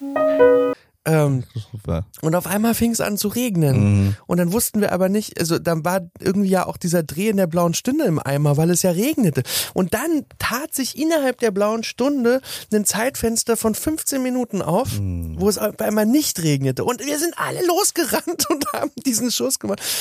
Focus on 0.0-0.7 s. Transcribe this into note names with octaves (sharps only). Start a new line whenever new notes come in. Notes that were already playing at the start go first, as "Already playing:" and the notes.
Already playing: C#4
D#5
B4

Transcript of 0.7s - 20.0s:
Ähm, und auf einmal fing es an zu regnen. Mhm. Und dann wussten wir aber nicht, also dann war irgendwie ja auch dieser Dreh in der blauen Stunde im Eimer, weil es ja regnete. Und dann tat sich innerhalb der blauen Stunde ein Zeitfenster von 15 Minuten auf, wo es auf einmal nicht regnete. Und wir sind alle losgerannt und haben diesen Schuss gemacht.